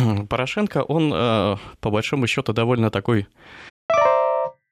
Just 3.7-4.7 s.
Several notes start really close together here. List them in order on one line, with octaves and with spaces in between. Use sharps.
E5 D6 D5 A#5 C5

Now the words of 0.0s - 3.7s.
Порошенко, он, э, по большому счету, довольно такой